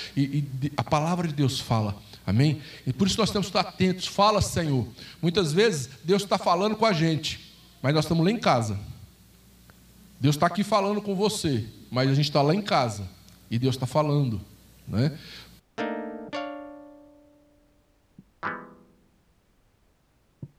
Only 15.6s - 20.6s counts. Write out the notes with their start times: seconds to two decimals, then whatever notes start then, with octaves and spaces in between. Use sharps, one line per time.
15.78 A3 A#3 D4 D#4
16.33 D4 C#5 F5
18.43 E3 F3 G3 G#3 B3